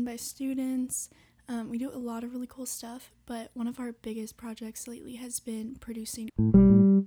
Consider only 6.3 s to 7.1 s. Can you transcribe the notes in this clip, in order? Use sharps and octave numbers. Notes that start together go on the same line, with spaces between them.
A2
B1 G3
A2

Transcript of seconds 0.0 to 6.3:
by students. Um, we do a lot of really cool stuff, but one of our biggest projects lately has been producing